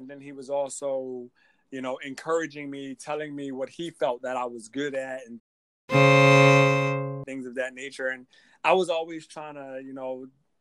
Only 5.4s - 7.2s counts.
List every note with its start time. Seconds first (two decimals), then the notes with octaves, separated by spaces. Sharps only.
5.92 C#3 C5